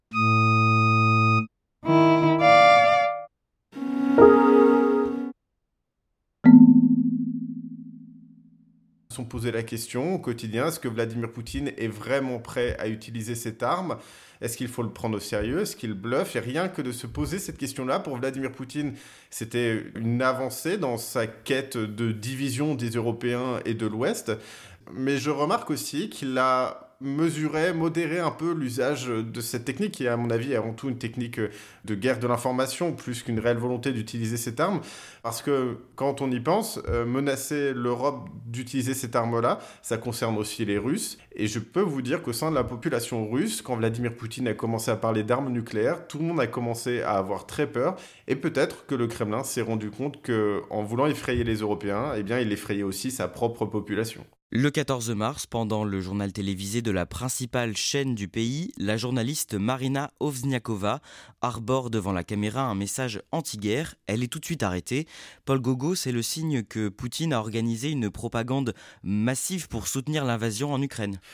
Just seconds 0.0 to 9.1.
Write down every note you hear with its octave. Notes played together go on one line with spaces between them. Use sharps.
A2 D#6
D#3 E4
D5 F5
B3 C#4
G#4 A#4
E3 G#3 A3 B3 C4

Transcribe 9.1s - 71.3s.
sont posé la question au quotidien, est-ce que Vladimir Poutine est vraiment prêt à utiliser cette arme? Est-ce qu'il faut le prendre au sérieux? Est-ce qu'il bluffe? Et rien que de se poser cette question-là, pour Vladimir Poutine, c'était une avancée dans sa quête de division des Européens et de l'Ouest. Mais je remarque aussi qu'il a mesuré, modéré un peu l'usage de cette technique, qui est à mon avis avant tout une technique de guerre de l'information, plus qu'une réelle volonté d'utiliser cette arme. Parce que quand on y pense, euh, menacer l'Europe d'utiliser cette arme-là, ça concerne aussi les Russes. Et je peux vous dire qu'au sein de la population russe, quand Vladimir Poutine a commencé à parler d'armes nucléaires, tout le monde a commencé à avoir très peur. Et peut-être que le Kremlin s'est rendu compte que, en voulant effrayer les Européens, eh bien, il effrayait aussi sa propre population. Le 14 mars, pendant le journal télévisé de la principale chaîne du pays, la journaliste Marina Ovzniakova arbore devant la caméra un message anti-guerre. Elle est tout de suite arrêtée. Paul Gogo, c'est le signe que Poutine a organisé une propagande massive pour soutenir l'invasion en Ukraine.